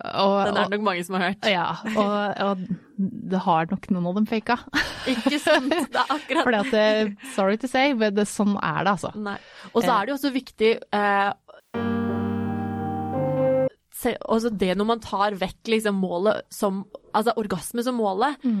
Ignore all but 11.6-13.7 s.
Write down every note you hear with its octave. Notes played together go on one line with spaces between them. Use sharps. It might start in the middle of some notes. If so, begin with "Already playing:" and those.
G2 A#3
G2
D#3
D#3
D3 C4
C4
D3